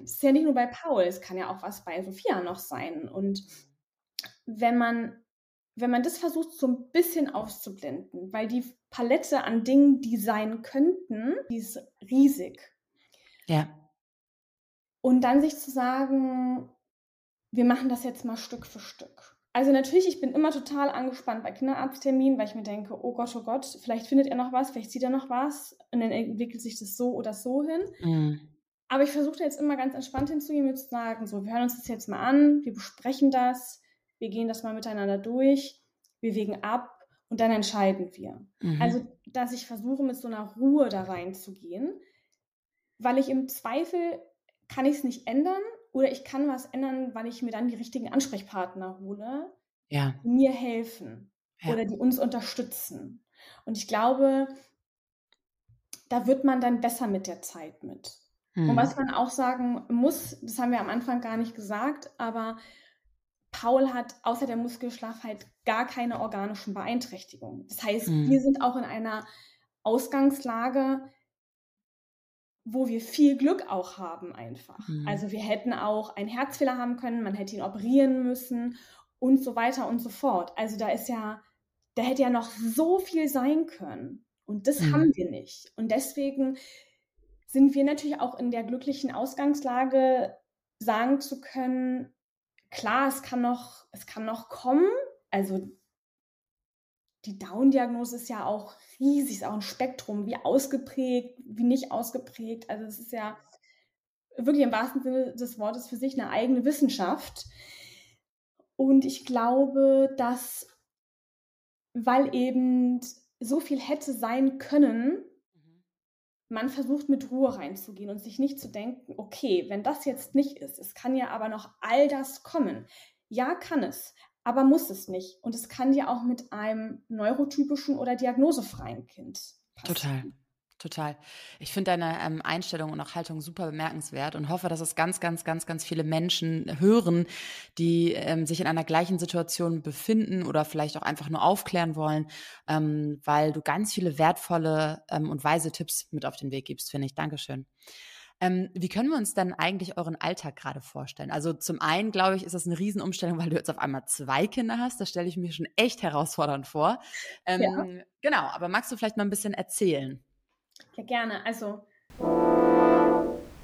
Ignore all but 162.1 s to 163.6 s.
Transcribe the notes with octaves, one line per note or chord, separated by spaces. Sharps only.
F3 A3 B3 D4 E4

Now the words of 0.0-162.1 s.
Es ist ja nicht nur bei Paul, es kann ja auch was bei Sophia noch sein. Und wenn man, wenn man das versucht, so ein bisschen auszublenden, weil die Palette an Dingen, die sein könnten, die ist riesig. Ja. Und dann sich zu sagen, wir machen das jetzt mal Stück für Stück. Also natürlich, ich bin immer total angespannt bei Kinderarztterminen, weil ich mir denke, oh Gott, oh Gott, vielleicht findet er noch was, vielleicht sieht er noch was und dann entwickelt sich das so oder so hin. Mhm. Aber ich versuche da jetzt immer ganz entspannt hinzugehen, mir zu sagen, so, wir hören uns das jetzt mal an, wir besprechen das, wir gehen das mal miteinander durch, wir wägen ab und dann entscheiden wir. Mhm. Also, dass ich versuche, mit so einer Ruhe da reinzugehen, weil ich im Zweifel kann ich es nicht ändern oder ich kann was ändern, weil ich mir dann die richtigen Ansprechpartner hole, ja. die mir helfen ja. oder die uns unterstützen. Und ich glaube, da wird man dann besser mit der Zeit mit. Hm. Und was man auch sagen muss, das haben wir am Anfang gar nicht gesagt, aber Paul hat außer der Muskelschlafheit gar keine organischen Beeinträchtigungen. Das heißt, hm. wir sind auch in einer Ausgangslage, wo wir viel Glück auch haben einfach. Mhm. Also wir hätten auch einen Herzfehler haben können, man hätte ihn operieren müssen und so weiter und so fort. Also da ist ja, da hätte ja noch so viel sein können. Und das mhm. haben wir nicht. Und deswegen sind wir natürlich auch in der glücklichen Ausgangslage, sagen zu können, klar, es kann noch, es kann noch kommen. Also die Down-Diagnose ist ja auch riesig, ist auch ein Spektrum, wie ausgeprägt, wie nicht ausgeprägt. Also es ist ja wirklich im wahrsten Sinne des Wortes für sich eine eigene Wissenschaft. Und ich glaube, dass, weil eben so viel hätte sein können, man versucht mit Ruhe reinzugehen und sich nicht zu denken, okay, wenn das jetzt nicht ist, es kann ja aber noch all das kommen. Ja, kann es, aber muss es nicht. Und es kann ja auch mit einem neurotypischen oder diagnosefreien Kind passieren. Total. Total. Ich finde deine ähm, Einstellung und auch Haltung super bemerkenswert und hoffe, dass es ganz, ganz, ganz, ganz viele Menschen hören, die ähm, sich in einer gleichen Situation befinden oder vielleicht auch einfach nur aufklären wollen, ähm, weil du ganz viele wertvolle ähm, und weise Tipps mit auf den Weg gibst, finde ich. Dankeschön. Ähm, wie können wir uns denn eigentlich euren Alltag gerade vorstellen? Also zum einen, glaube ich, ist das eine Riesenumstellung, weil du jetzt auf einmal zwei Kinder hast. Das stelle ich mir schon echt herausfordernd vor. Ähm, ja. Genau, aber magst du vielleicht mal ein bisschen erzählen? Ja, gerne. Also,